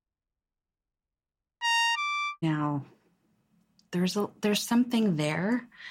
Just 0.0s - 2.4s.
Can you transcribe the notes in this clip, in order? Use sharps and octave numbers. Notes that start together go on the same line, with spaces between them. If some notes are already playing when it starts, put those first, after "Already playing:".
A#5
D6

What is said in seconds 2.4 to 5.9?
know, there's a, there's something there.